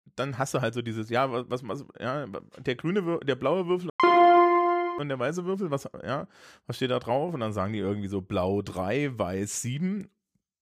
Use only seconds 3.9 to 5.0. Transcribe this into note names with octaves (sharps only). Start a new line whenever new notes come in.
F4 C6